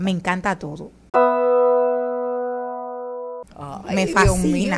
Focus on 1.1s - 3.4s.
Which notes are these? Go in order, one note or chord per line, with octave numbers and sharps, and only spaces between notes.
B3 E5 D#6